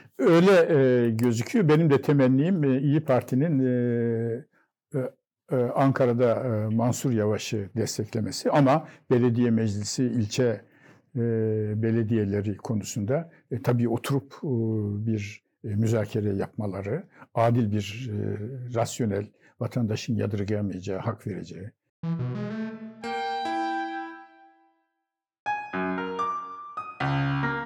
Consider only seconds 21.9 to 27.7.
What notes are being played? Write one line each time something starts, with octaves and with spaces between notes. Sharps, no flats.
E3
B2
G#3
A3
A#3 G5
E4
G#5
F#2
A#4
D6
D#6
C#2
A#3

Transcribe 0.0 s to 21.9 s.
Öyle e, gözüküyor. Benim de temennim e, İyi Parti'nin e, Ankara'da e, Mansur Yavaş'ı desteklemesi ama belediye meclisi, ilçe e, belediyeleri konusunda e, tabii oturup e, bir e, müzakere yapmaları, adil bir, e, rasyonel, vatandaşın yadırgayamayacağı, hak vereceği